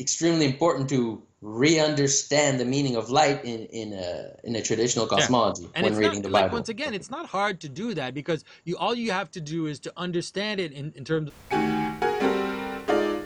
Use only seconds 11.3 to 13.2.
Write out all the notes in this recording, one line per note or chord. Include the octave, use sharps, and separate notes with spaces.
D2 D#3 F#4 G4 G#5 C#7
F#4 G#4 A#4 F#5 G#5
G3 C4 F#4 G4 A4 A#4
G#3 D#4 F4 A4 D5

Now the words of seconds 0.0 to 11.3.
extremely important to re-understand the meaning of light in in a in a traditional cosmology yeah. when reading not, the Bible. Like, once again, it's not hard to do that because you all you have to do is to understand it in, in terms